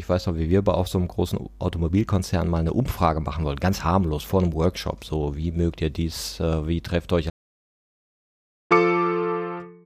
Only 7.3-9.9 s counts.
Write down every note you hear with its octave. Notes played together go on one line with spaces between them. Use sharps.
F3 F4 A4 D6 C#7